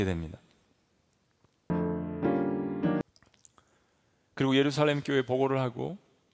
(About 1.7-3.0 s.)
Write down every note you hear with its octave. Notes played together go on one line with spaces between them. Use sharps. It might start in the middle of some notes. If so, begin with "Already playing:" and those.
Already playing: F2 D3 F3 A3
D3 G3 A#3 C#4 F4
D#3 F#3 A#3 D4